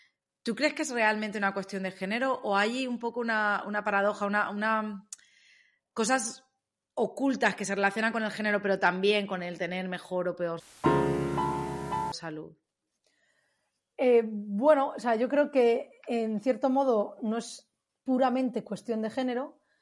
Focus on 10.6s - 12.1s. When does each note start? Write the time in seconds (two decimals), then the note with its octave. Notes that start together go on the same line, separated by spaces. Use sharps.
10.84 D2 C#3 F3 G#3 A#5 C6
11.38 A5 B5
11.91 A5 B5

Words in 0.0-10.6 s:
¿Tú crees que es realmente una cuestión de género o hay un poco una, paradoja, una, cosas ocultas que se relacionan con el género, pero también con el tener mejor o peor